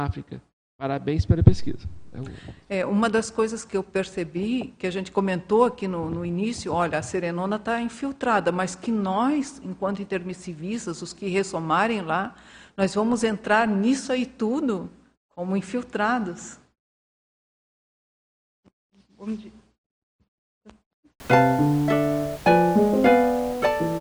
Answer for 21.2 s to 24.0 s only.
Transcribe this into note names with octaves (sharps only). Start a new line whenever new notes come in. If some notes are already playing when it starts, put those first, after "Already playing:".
C3 B4 F5 A5
D3
D4 A4 E5
F3 B4 D5 G#5
G#3
C4
B3 B4 D5 F5 G#5
A4 D5 A5
E3